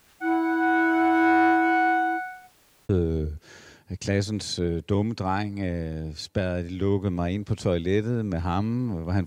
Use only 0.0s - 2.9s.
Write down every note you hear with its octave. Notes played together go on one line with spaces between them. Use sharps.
E4 F#5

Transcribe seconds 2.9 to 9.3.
Øh, klassens øh, dumme dreng øh, spærrede, lukkede mig ind på toilettet med ham, hvor han